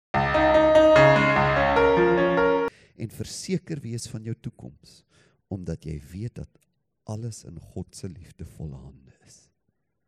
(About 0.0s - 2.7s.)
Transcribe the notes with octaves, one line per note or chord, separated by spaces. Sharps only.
C#2
D#4
D#4
D#4
C#3
G#3
C#2
C#4
A#4
F3
C#4
A#4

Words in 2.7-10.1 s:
En verseker wees van jou toekoms omdat jy weet dat alles in God se liefdevolle hande is.